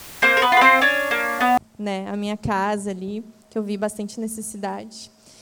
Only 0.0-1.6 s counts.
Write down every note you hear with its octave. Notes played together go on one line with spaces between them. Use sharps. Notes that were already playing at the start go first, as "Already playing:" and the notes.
A#3 C4 C5
A#4
B3 B4
F4 B4
C4 C5
C#4 D4 C#5
A#3
B3